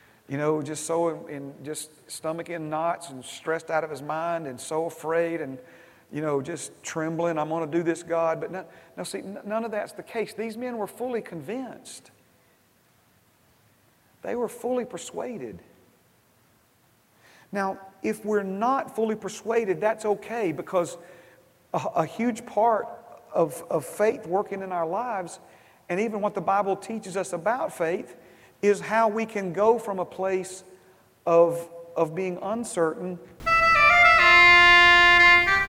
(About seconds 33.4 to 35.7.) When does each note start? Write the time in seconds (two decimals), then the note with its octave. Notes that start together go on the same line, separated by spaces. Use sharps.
33.46 E5
33.61 E5
33.75 D5
33.90 F5
34.04 E5
34.19 F4
35.19 F4
35.47 G4